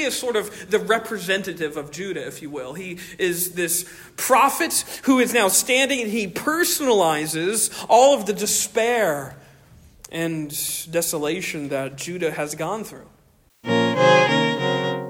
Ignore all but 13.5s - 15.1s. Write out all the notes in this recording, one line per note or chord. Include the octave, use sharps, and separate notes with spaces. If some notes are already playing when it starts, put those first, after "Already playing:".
A#2 F3 A#3 C#4 A#4
C3 D#3 F#3 G#4 C5
D#3 A#3 C#4 A#4
C#3 F#3 C4 A#4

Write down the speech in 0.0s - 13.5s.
is sort of the representative of Judah, if you will. He is this prophet who is now standing and he personalizes all of the despair and desolation that Judah has gone through.